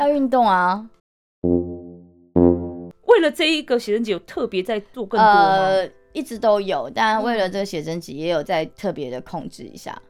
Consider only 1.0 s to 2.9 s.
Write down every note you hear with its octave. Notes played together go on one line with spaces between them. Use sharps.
F2
F2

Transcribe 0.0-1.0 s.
要运动啊，